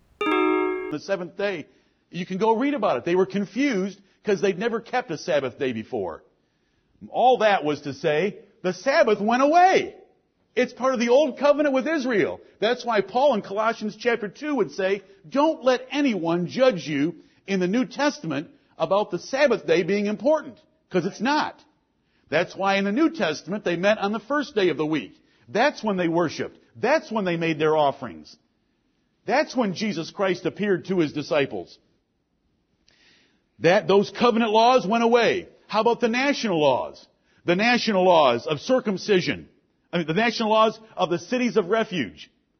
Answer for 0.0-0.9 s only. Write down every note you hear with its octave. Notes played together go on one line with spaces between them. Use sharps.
G#4
D#4
F#4